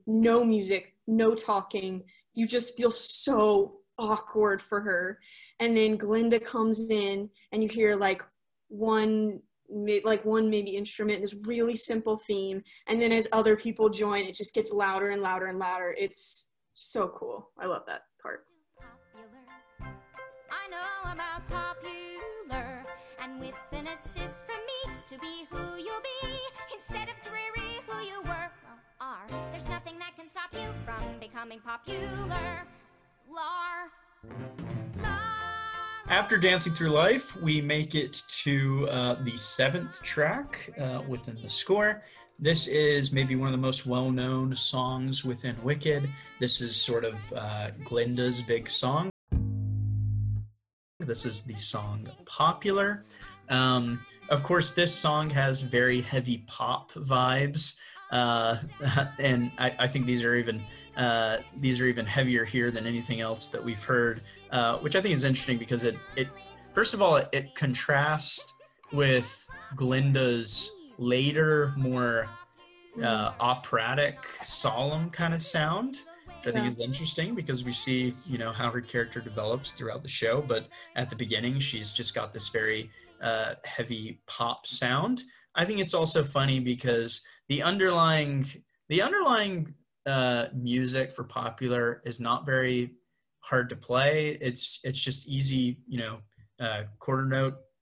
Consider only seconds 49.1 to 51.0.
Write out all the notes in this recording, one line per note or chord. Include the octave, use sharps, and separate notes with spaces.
G#1 G#2